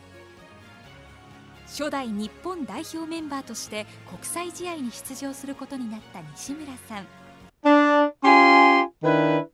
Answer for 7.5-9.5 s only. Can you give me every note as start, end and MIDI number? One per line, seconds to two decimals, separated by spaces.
7.66 8.02 62
8.24 8.82 61
8.24 8.82 65
8.24 8.82 67
8.24 8.82 80
8.24 8.82 84
9.03 9.39 51
9.03 9.39 62
9.03 9.39 64
9.03 9.39 71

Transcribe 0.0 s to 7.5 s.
初代日本代表メンバーとして国際試合に出場することになった西村さん。